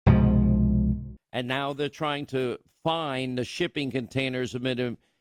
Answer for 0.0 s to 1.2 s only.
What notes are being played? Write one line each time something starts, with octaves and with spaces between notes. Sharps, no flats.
C2 G#2 B2 F3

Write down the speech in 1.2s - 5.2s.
and now they're trying to find the shipping containers amid im-